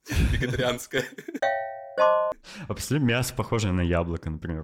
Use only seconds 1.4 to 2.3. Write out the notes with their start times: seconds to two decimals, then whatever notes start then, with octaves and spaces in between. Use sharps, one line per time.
1.42 C#5 E5 F5 G5
1.98 C5 D#5 A5 C6 D6